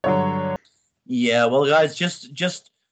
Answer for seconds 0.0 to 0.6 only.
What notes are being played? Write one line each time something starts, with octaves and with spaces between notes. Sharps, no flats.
G2 D3 F#3 C#5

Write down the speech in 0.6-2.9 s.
Yeah, well, guys, just just